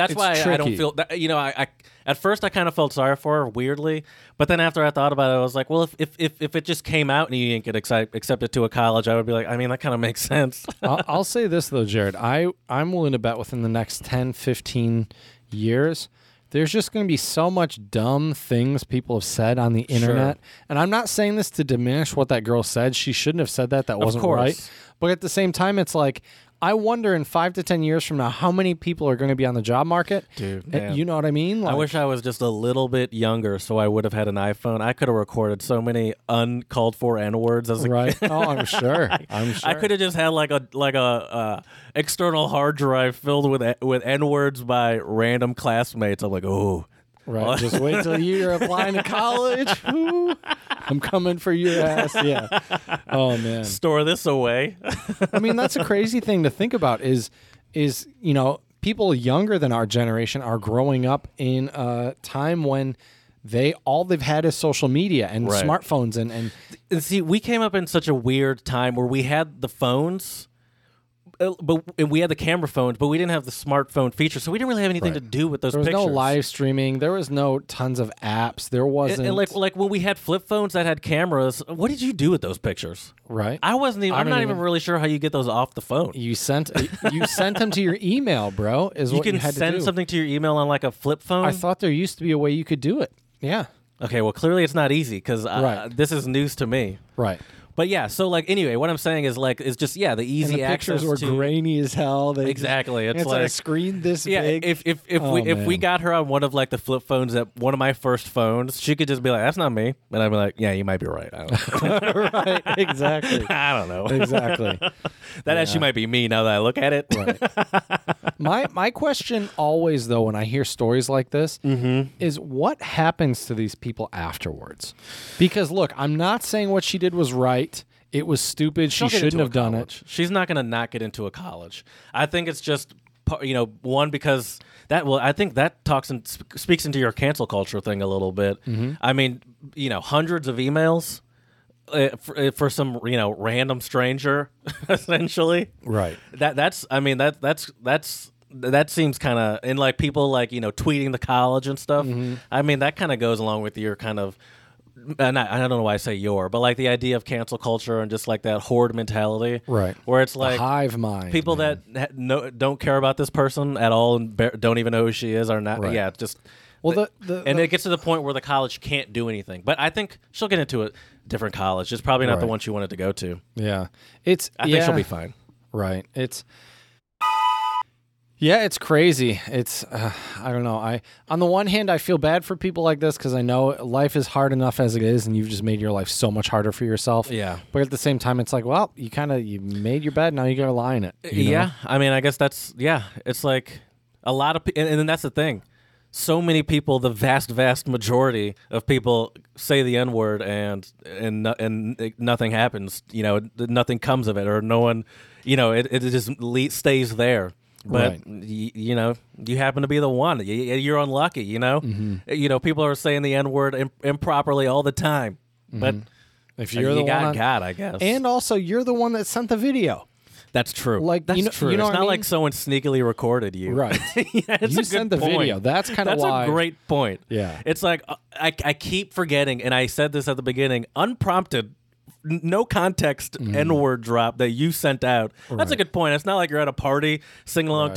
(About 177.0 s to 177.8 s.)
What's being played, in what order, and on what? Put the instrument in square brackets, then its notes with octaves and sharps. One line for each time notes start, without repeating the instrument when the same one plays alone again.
[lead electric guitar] A5 [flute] B5 [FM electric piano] D#6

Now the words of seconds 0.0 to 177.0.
That's why I don't feel. That, you know, I, I at first I kind of felt sorry for her, weirdly, but then after I thought about it, I was like, well, if if if, if it just came out and you didn't get accept, accepted to a college, I would be like, I mean, that kind of makes sense. I'll, I'll say this though, Jared. I I'm willing to bet within the next 10, 15 years, there's just going to be so much dumb things people have said on the internet. And I'm not saying this to diminish what that girl said. She shouldn't have said that. That wasn't right. But at the same time, it's like I wonder in five to ten years from now how many people are going to be on the job market. Dude, man. you know what I mean? I wish I was just a little bit younger, so I would have had an iPhone. I could have recorded so many uncalled for n words as a right. Oh, I'm sure. I'm sure. I could have just had like a like a uh, external hard drive filled with with n words by random classmates. I'm like, oh, Right. Just wait till you're applying to college. I'm coming for your ass. Yeah. Oh man. store this away. I mean, that's a crazy thing to think about. Is is you know people younger than our generation are growing up in a time when they all they've had is social media and Right. smartphones and and And see, we came up in such a weird time where we had the phones, Uh, but and we had the camera phones, but we didn't have the smartphone feature, so we didn't really have anything Right. to do with those there was pictures. no live streaming. There was no tons of apps. There wasn't and like like when we had flip phones that had cameras, what did you do with those pictures? right. I wasn't even. I I'm don't even even- really sure how you get those off the phone. you sent you sent them to your email, bro. Is You what can you had to send do. something to your email on like a flip phone. I thought there used to be a way you could do it. Yeah. okay, well, clearly it's not easy because uh, Right. this is news to me. Right. But yeah, so like anyway, what I'm saying is like it's just yeah, the And easy the pictures access were to grainy as hell. They Exactly. It's, It's like, a screen this Yeah, big. if if if Oh, we if we got her on one of like the flip phones at one of my first phones, she could just be like, "That's not me," and I'd be like, "Yeah, you might be right. I don't know. right. Exactly. I don't know. exactly. that actually might be me now that I look at it." My my question always though when I hear stories like this Mm-hmm. is what happens to these people afterwards? Because look, I'm not saying what she did was right. It was stupid. She'll she shouldn't have done it. She's not going to not get into a college. I think it's just you know one because that well I think that talks and sp- speaks into your cancel culture thing a little bit. Mm-hmm. I mean, you know, hundreds of emails. Uh, for, uh, for some you know random stranger essentially Right. that that's i mean that that's that's that seems kind of and like people like you know tweeting the college and stuff Mm-hmm. i mean that kind of goes along with your kind of and I, I don't know why I say your, but like the idea of cancel culture and just like that horde mentality, Right. Where it's The like hive mind. people man. that ha- no, don't care about this person at all and don't even know who she is are not. Right. Yeah, just Well, the- the- and the- it gets to the point where the college can't do anything. But I think she'll get into a different college. It's probably not the one she wanted to go to. Yeah. It's I think she'll be fine. Right. It's